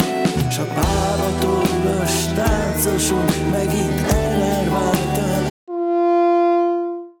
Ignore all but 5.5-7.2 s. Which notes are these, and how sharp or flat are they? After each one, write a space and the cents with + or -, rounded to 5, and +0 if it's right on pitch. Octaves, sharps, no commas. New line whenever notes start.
F4 -20